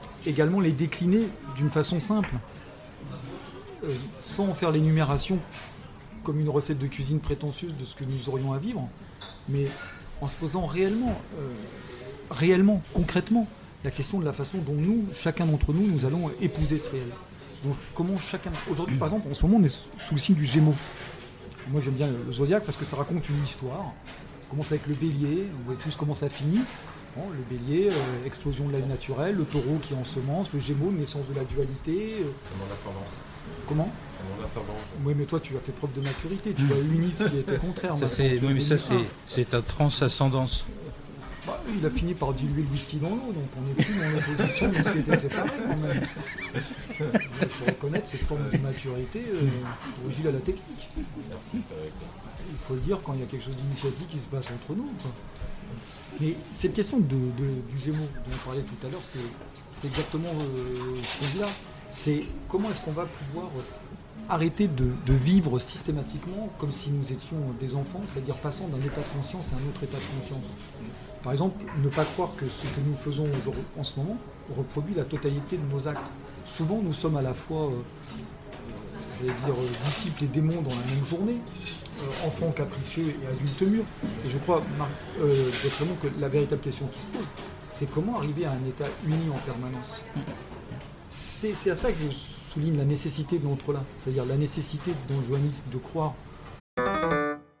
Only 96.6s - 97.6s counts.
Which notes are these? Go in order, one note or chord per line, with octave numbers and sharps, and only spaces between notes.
B2
G3
D#4
E3
D3